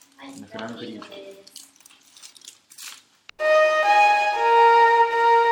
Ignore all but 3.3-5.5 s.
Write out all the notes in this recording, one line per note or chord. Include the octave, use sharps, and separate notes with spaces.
D#5
G#5
A#4
A#4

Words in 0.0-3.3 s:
はい、フランクリーズです。